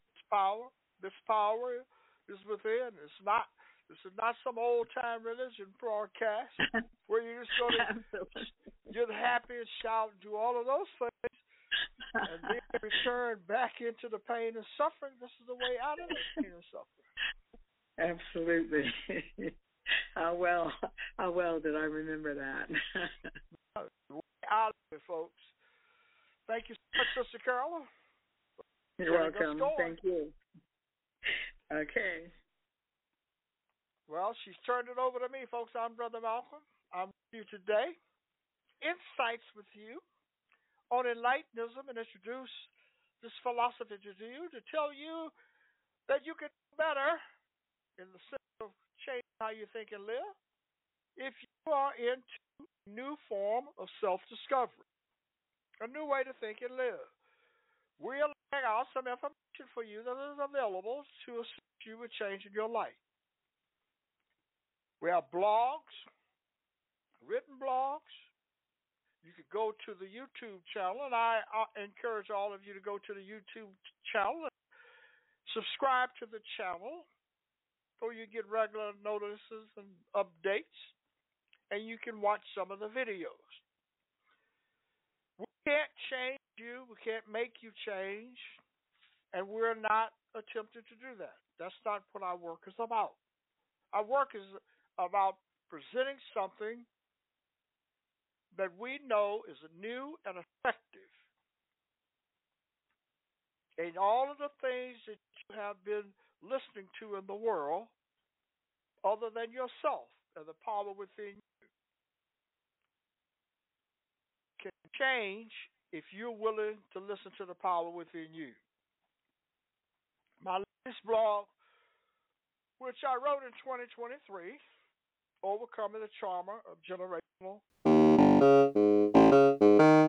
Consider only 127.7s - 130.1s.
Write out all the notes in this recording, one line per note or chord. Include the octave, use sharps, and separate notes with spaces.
D#2
G1
C#3
G#2
A1
C#3
G#2
D#3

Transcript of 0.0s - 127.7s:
this power, this power is within. It's not. This is not some old time religion broadcast where you're just going to get happy and shout and do all of those things, and then return back into the pain and suffering. This is the way out of the pain and suffering. Absolutely. how well, how well did I remember that? Out of it, folks. Thank you so much, Sister Carla. You're welcome. Thank you. Okay. Well, she's turned it over to me, folks. I'm Brother Malcolm. I'm with you today. Insights with you on Enlightenism and introduce this philosophy to you to tell you that you can do better in the sense of change how you think and live, if you are into a new form of self-discovery, a new way to think and live. We're laying out some information for you that is available to assist you with changing your life. We have blogs, written blogs. You could go to the YouTube channel, and I, I encourage all of you to go to the YouTube channel and subscribe to the channel so you get regular notices and updates, and you can watch some of the videos. We can't change you. We can't make you change, and we're not attempting to do that. That's not what our work is about. Our work is about presenting something that we know is new and effective. And all of the things that you have been listening to in the world, other than yourself and the power within you, can change if you're willing to listen to the power within you. My latest blog, which I wrote in 2023, Overcoming the Trauma of Generational